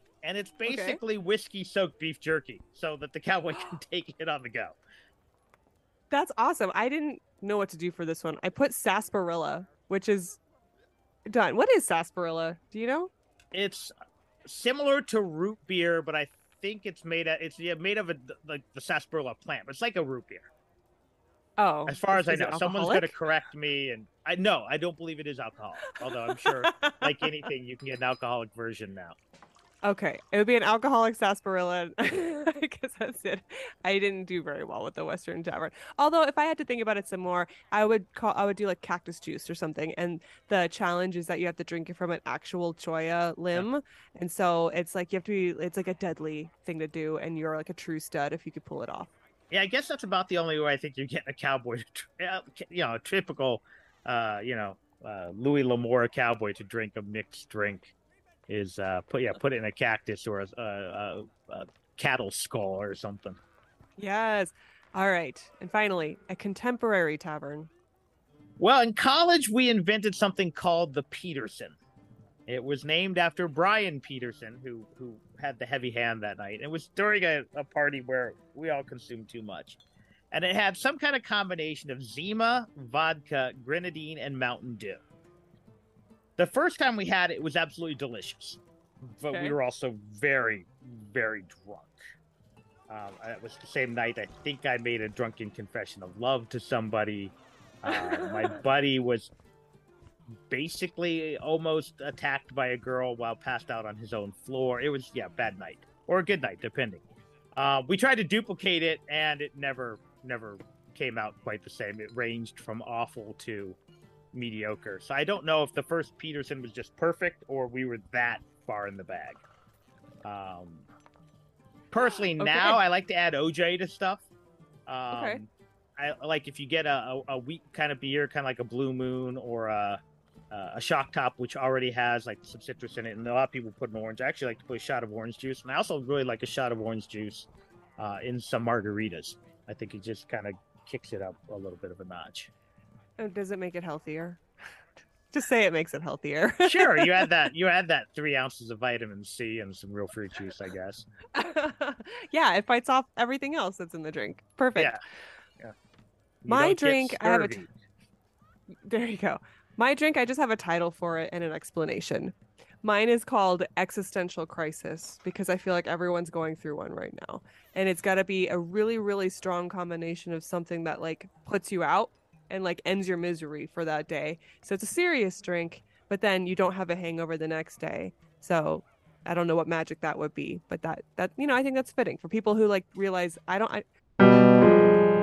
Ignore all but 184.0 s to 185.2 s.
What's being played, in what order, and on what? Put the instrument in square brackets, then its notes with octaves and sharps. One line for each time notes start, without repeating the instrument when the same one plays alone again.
[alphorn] B2 [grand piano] G3
[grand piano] F3 G#3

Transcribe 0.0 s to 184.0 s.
and it's Okay. basically whiskey soaked beef jerky, so that the cowboy can take it on the go. That's awesome. I didn't know what to do for this one. I put sarsaparilla, which is done. What is sarsaparilla? Do you know? It's similar to root beer, but I think it's made of it's made of a, like the sarsaparilla plant. It's like a root beer, Oh, as far as I know. Someone's going to correct me, and I no, I don't believe it is alcohol. Although I'm sure, like anything, you can get an alcoholic version now. Okay, it would be an alcoholic sarsaparilla because that's it. I didn't do very well with the Western Tavern. Although, if I had to think about it some more, I would call I would do like cactus juice or something. And the challenge is that you have to drink it from an actual cholla limb, and so it's like you have to be. It's like a deadly thing to do, and you're like a true stud if you could pull it off. Yeah, I guess that's about the only way I think you're getting a cowboy, to, uh, you know, a typical, uh, you know, uh, Louis L'Amour cowboy to drink a mixed drink is uh, put yeah, put it in a cactus or a, a, a, a cattle skull or something. Yes. All right, and finally, a contemporary tavern. Well, in college, we invented something called the Peterson. It was named after Brian Peterson, who who had the heavy hand that night. It was during a, a party where we all consumed too much. And it had some kind of combination of Zima, vodka, grenadine, and Mountain Dew. The first time we had it, it was absolutely delicious. But Okay. we were also very, very drunk. Um, it was the same night I think I made a drunken confession of love to somebody. Uh, my buddy was basically almost attacked by a girl while passed out on his own floor. It was yeah, bad night or a good night, depending. Uh, we tried to duplicate it, and it never never came out quite the same. It ranged from awful to mediocre. So I don't know if the first Peterson was just perfect or we were that far in the bag. Um, personally, okay. now I like to add OJ to stuff. Um, okay. I like if you get a, a, a weak kind of beer, kind of like a Blue Moon or a, a Shock Top, which already has like some citrus in it, and a lot of people put an orange. I actually like to put a shot of orange juice, and I also really like a shot of orange juice uh, in some margaritas. I think it just kind of kicks it up a little bit of a notch. Oh, does it make it healthier? Just say it makes it healthier. sure, you add that. You add that three ounces of vitamin C and some real fruit juice, I guess. yeah, it fights off everything else that's in the drink. Perfect. Yeah. yeah. My drink, I have a. T- there you go. My drink, I just have a title for it and an explanation. Mine is called Existential Crisis because I feel like everyone's going through one right now. And it's got to be a really, really strong combination of something that like puts you out and like ends your misery for that day. So it's a serious drink, but then you don't have a hangover the next day. So I don't know what magic that would be, but that that you know I think that's fitting for people who like realize I don't I,